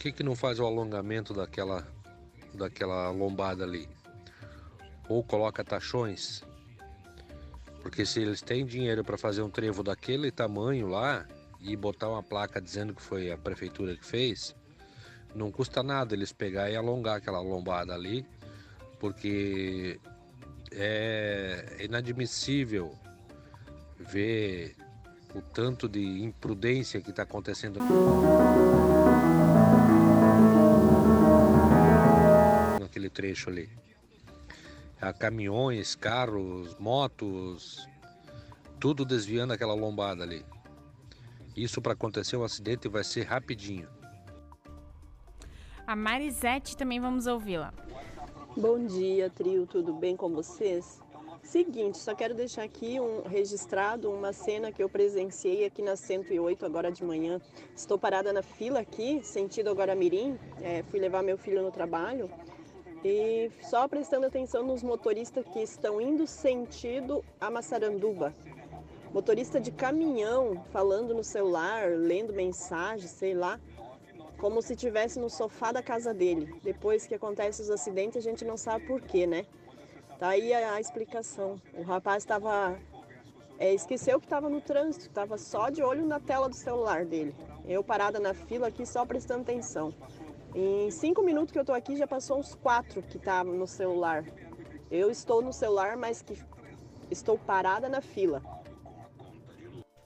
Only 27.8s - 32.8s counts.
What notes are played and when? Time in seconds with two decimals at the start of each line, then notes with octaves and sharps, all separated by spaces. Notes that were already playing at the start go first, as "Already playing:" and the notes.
Already playing: B3
27.90 F#3
28.06 D#2
28.23 D#3
28.39 B3
28.55 F#3
28.72 D#2
28.89 D#3
29.06 B3
29.23 E3
29.39 A1
29.55 A2
29.72 B3
29.89 E3
30.06 A1
30.22 A2
30.38 A3
30.55 D#3
30.72 E1
30.88 D#2
31.05 A3
31.21 D#3
31.38 E1
31.54 D#2
31.71 E2
31.87 A3
32.04 E2
32.20 B2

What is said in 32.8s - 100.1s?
naquele trecho ali. Há caminhões, carros, motos, tudo desviando aquela lombada ali. Isso para acontecer um acidente vai ser rapidinho. A Marisete também vamos ouvi-la. Bom dia, trio, tudo bem com vocês? Seguinte, só quero deixar aqui um registrado uma cena que eu presenciei aqui na 108 agora de manhã. Estou parada na fila aqui, sentido agora Mirim, é, fui levar meu filho no trabalho e só prestando atenção nos motoristas que estão indo sentido a Massaranduba. Motorista de caminhão falando no celular, lendo mensagem, sei lá, como se estivesse no sofá da casa dele. Depois que acontecem os acidentes, a gente não sabe por quê, né? Tá aí a, a explicação. O rapaz estava. É, esqueceu que estava no trânsito, estava só de olho na tela do celular dele. Eu parada na fila aqui só prestando atenção. Em cinco minutos que eu tô aqui já passou uns quatro que estavam no celular. Eu estou no celular, mas que estou parada na fila.